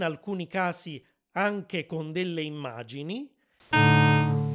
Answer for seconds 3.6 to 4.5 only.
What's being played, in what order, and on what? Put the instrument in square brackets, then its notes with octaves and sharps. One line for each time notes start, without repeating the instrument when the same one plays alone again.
[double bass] A2 D3 [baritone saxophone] D#4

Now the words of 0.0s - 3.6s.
alcuni casi anche con delle immagini,